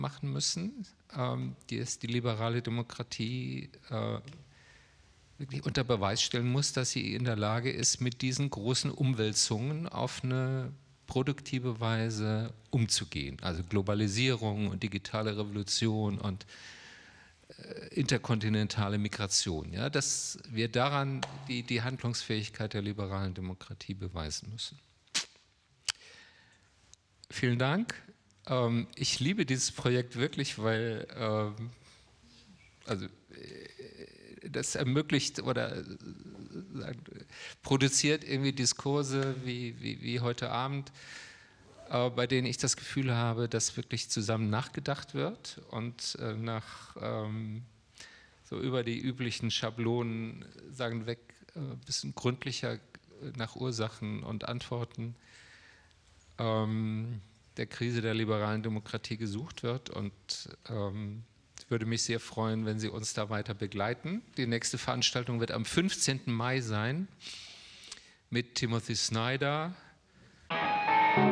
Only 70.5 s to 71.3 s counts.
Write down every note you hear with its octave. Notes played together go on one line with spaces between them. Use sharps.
E3 G#4
G2 G#5
D#4 A4 A5
C#3 G#3 F#4